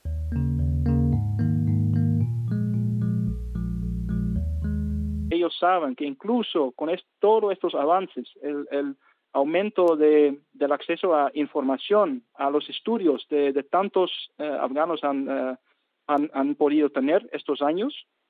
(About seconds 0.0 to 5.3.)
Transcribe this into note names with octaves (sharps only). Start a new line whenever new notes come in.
D#2
C#3 A#3
D#2
C#3 A#3
G#2
D#3 A#3
G#2
D#3 A#3
A#2
F3 G#3
A#2
F3 G#3
A#1
A#2 F3 G#3
A#1
A#2 F3 G#3
D#2
D#3 G#3
D#2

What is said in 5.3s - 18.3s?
ellos saben que incluso con todos estos avances, el, el aumento de, del acceso a información, a los estudios de, tantos eh, afganos han, eh, han, podido tener estos años,